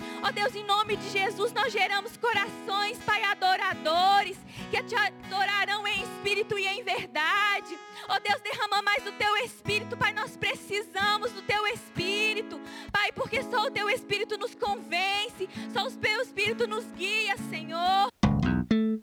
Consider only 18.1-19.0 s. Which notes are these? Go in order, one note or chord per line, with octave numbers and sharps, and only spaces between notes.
D#1 C#2
B1 E2
A3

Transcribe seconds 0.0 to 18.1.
Ó oh Deus, em nome de Jesus, nós geramos corações, Pai, adoradores, que te adorarão em espírito e em verdade. Ó oh Deus, derrama mais do teu espírito, Pai, nós precisamos do teu espírito. Pai, porque só o teu espírito nos convence, só o teu espírito nos guia, Senhor.